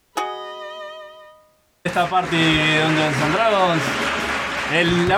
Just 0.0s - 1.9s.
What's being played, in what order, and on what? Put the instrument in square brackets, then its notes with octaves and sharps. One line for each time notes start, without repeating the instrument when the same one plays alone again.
[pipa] F#4 G#4 [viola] D#5 B5